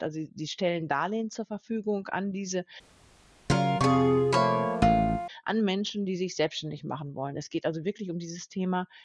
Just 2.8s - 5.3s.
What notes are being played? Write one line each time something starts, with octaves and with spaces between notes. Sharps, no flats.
C#3 F3 F#3 F4 A#4
F2 C3 F4 G#4 C#6
F3 A3 A#3 C#5 B5
A1 F4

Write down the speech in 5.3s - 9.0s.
an Menschen, die sich selbstständig machen wollen. Es geht also wirklich um dieses Thema